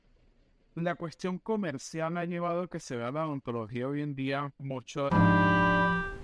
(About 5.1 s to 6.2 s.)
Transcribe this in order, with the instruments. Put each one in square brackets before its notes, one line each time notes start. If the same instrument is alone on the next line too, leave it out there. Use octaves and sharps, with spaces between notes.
[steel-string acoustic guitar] G#2 D4 [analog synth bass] F3 [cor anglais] G4 [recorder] B5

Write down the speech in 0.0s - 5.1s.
la cuestión comercial ha llevado a que se vea la odontología hoy en día mucho